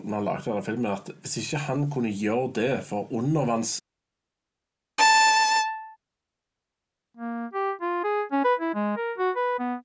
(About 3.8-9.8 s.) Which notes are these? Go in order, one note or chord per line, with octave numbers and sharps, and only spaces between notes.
A5
A#3
G4
F4
G#4
C#4
B4
E4
G#3
A#4
F#4
B4
B3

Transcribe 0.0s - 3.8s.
når han lagde denne filmen at hvis ikke han kunne gjøre det for undervanns